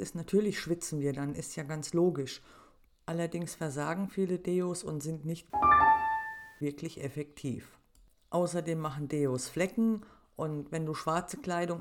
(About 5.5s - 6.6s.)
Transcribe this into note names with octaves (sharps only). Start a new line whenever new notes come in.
G#5
D6
A6
A5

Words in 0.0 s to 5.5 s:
ist, natürlich schwitzen wir dann, ist ja ganz logisch. Allerdings versagen viele Deos und sind nicht